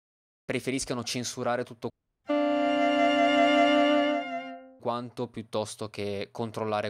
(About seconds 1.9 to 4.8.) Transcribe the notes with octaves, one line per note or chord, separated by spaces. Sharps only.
C4 D4 F5